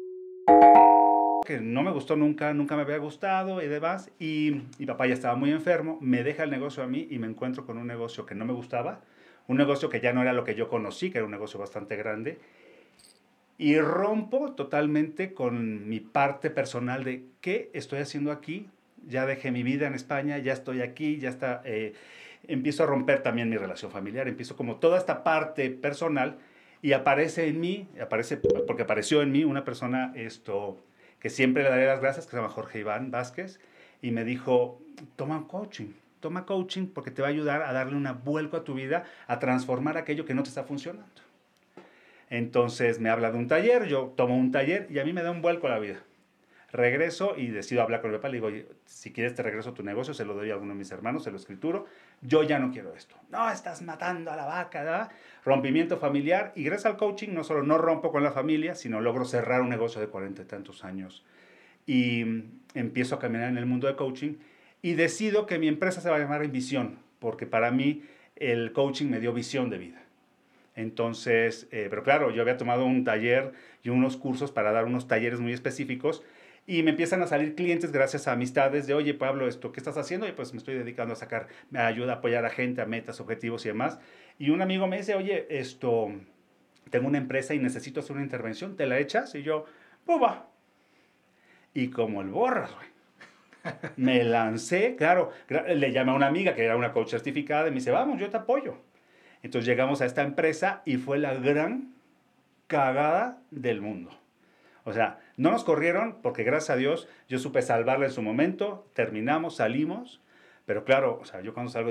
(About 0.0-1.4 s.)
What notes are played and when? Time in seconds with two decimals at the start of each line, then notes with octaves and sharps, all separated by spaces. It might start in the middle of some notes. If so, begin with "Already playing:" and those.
Already playing: F#4
0.48 D#4 G#4 B4 F5 G#5
0.62 F5 G#5
0.75 F#5 A#5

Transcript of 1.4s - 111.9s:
que no me gustó nunca, nunca me había gustado y demás. Y mi papá ya estaba muy enfermo, me deja el negocio a mí y me encuentro con un negocio que no me gustaba, un negocio que ya no era lo que yo conocí, que era un negocio bastante grande y rompo totalmente con mi parte personal de qué estoy haciendo aquí. Ya dejé mi vida en España, ya estoy aquí, ya está. Eh, empiezo a romper también mi relación familiar, empiezo como toda esta parte personal y aparece en mí, aparece, porque apareció en mí una persona esto, que siempre le daré las gracias, que se llama Jorge Iván Vázquez, y me dijo, toma coaching, toma coaching porque te va a ayudar a darle una vuelco a tu vida, a transformar aquello que no te está funcionando. Entonces me habla de un taller, yo tomo un taller y a mí me da un vuelco a la vida. Regreso y decido hablar con mi papá. Le digo, si quieres te regreso tu negocio, se lo doy a alguno de mis hermanos, se lo escrituro. Yo ya no quiero esto. No, estás matando a la vaca, ¿verdad? Rompimiento familiar. Y gracias al coaching no solo no rompo con la familia, sino logro cerrar un negocio de cuarenta y tantos años. Y empiezo a caminar en el mundo de coaching y decido que mi empresa se va a llamar Visión, porque para mí el coaching me dio visión de vida. Entonces, eh, pero claro, yo había tomado un taller y unos cursos para dar unos talleres muy específicos y me empiezan a salir clientes gracias a amistades de, oye Pablo, esto, ¿qué estás haciendo? Y pues me estoy dedicando a sacar, ayuda a apoyar a gente, a metas, objetivos y demás. Y un amigo me dice, oye, esto, tengo una empresa y necesito hacer una intervención, ¿te la echas? Y yo, ¡buba! Y como el borras, güey. Me lancé, claro, le llamé a una amiga que era una coach certificada y me dice, vamos, yo te apoyo. Entonces llegamos a esta empresa y fue la gran cagada del mundo. O sea, no nos corrieron porque gracias a Dios yo supe salvarla en su momento, terminamos, salimos, pero claro, o sea, yo cuando salgo